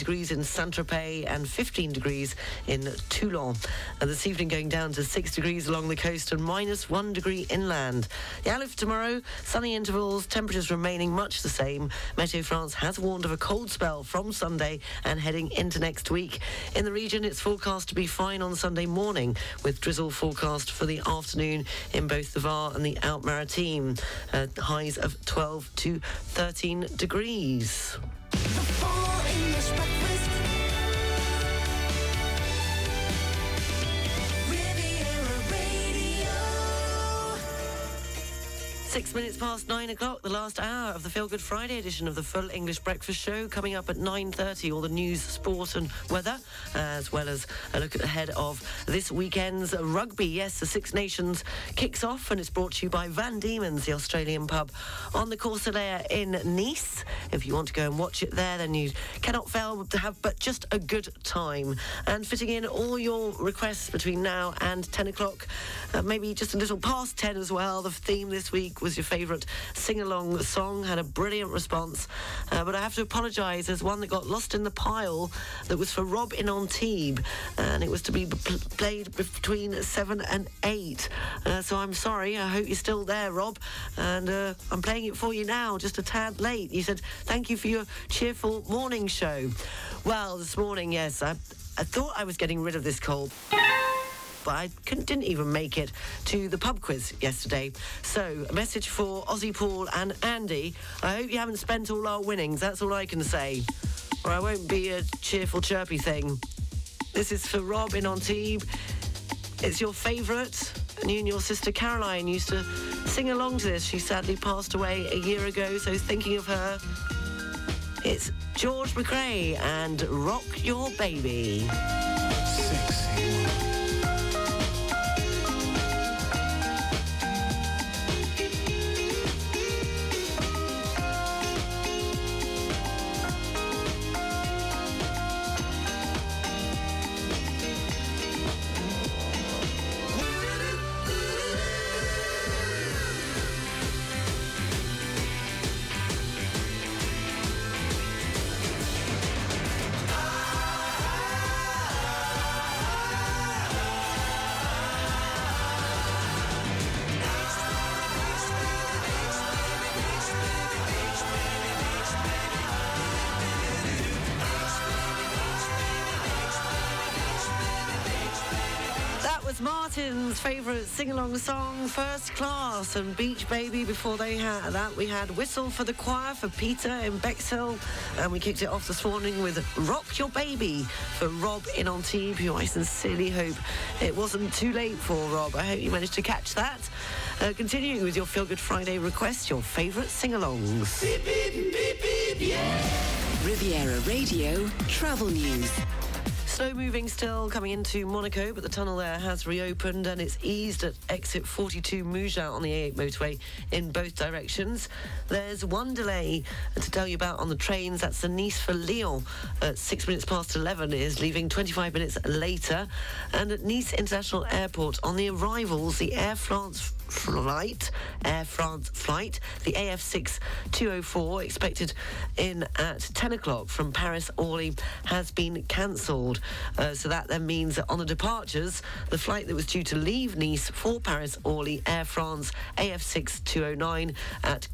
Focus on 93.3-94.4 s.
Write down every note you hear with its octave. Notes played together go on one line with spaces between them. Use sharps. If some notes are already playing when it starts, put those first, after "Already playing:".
G#4
A#5
A5
C5